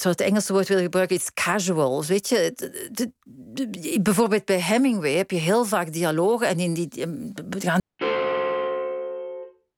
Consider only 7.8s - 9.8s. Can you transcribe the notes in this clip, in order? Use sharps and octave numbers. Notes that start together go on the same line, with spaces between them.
F#4 A4 C5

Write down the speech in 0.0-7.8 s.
zou het Engelse woord willen gebruiken, iets casual. Weet je, bijvoorbeeld bij Hemingway heb je heel vaak dialogen en in die gaan